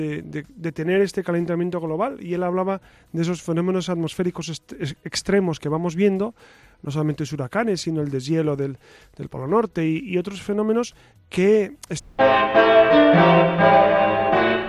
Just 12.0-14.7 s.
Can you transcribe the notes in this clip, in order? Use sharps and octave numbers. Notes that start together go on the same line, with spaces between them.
G#2 C3 C4
C3 A3 E4
D4 A#4
E3 F#3 G4
G#2 G3
A2 F#4